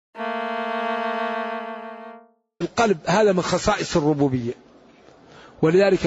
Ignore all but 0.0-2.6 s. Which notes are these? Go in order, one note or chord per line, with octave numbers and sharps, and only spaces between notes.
A3 A#3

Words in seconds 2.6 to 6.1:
القلب هذا من خصائص الربوبية. ولذلك